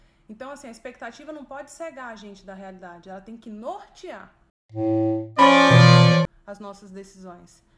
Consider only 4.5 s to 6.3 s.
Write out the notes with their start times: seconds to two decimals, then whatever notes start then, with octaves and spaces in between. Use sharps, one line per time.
4.72 A2
5.39 F3 C#4 C#5 D5 B5
5.70 B2 E3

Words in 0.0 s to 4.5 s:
Então, assim, a expectativa não pode cegar a gente da realidade, ela tem que nortear